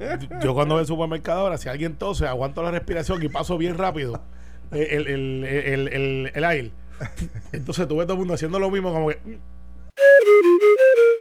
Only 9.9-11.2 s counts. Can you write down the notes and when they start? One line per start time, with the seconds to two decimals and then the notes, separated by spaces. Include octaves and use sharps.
9.99 C#5
10.20 A#4
10.25 G#4
10.43 F4
10.60 G#4
10.78 C5
10.96 A#4